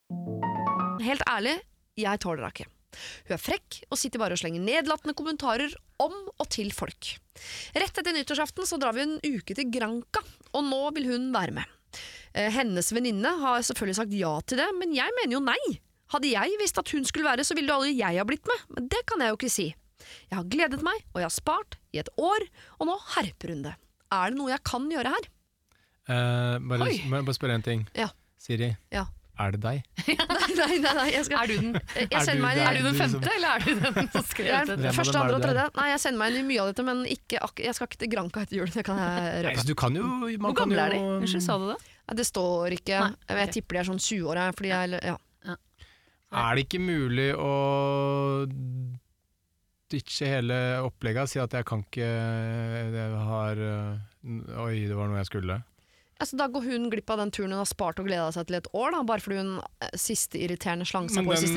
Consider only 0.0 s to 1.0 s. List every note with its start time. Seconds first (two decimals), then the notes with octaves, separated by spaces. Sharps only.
0.10 F3
0.26 A2
0.42 F#3 A#5
0.55 F#3 A5
0.67 C#6
0.76 F#3 D#6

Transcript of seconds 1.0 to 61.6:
Helt ærlig, jeg tåler henne ikke. Hun er frekk og sitter bare og slenger nedlatende kommentarer om og til folk. Rett etter nyttårsaften så drar vi en uke til Granca, og nå vil hun være med. Eh, Hennes venninne har selvfølgelig sagt ja til det, men jeg mener jo nei. Hadde jeg visst at hun skulle være, så ville aldri jeg ha blitt med, men det kan jeg jo ikke si. Jeg har gledet meg, og jeg har spart i et år, og nå herper hun det. Er det noe jeg kan gjøre her? Eh, bare, bare spørre en ting. Ja. Siri, Ja. Er det deg? Nei, nei, nei, nei jeg skal Er du den, Jeg Er sender du meg er du den du som- femte, eller er du den som skrev er av første, andre og tredje. Nei, jeg sender meg inn i mye av dette, men ikke, ak jeg skal ikke til Granca etter jul. Det kan jeg Nei, røpe. så du kan jo man Hvor kan gamle er de? Unnskyld, sa du det? Nei, Det står ikke. Nei, Jeg, tipper de er sånn 20 år. Fordi jeg, ja. Er det ikke mulig å ditche hele opplegget? Si at jeg kan ikke Jeg har øh, Oi, det var noe jeg skulle. Altså, da går hun glipp av den turen hun har spart og gleda seg til et år, da, bare fordi hun eh, siste irriterende slang seg på på i siste